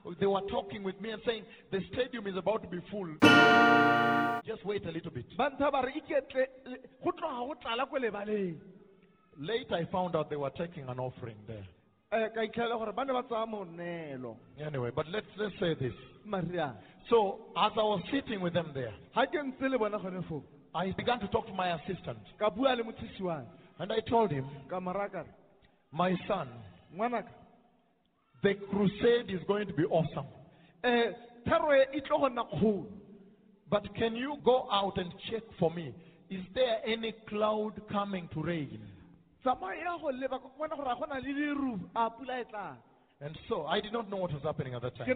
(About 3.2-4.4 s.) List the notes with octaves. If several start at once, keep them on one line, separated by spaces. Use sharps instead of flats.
A#2 D3 A#4 E7 F#7